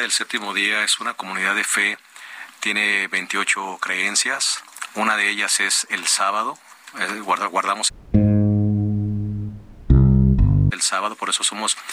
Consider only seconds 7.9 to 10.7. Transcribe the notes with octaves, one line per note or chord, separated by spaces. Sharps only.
G#2
C2
G1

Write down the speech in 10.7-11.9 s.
el sábado, por eso somos,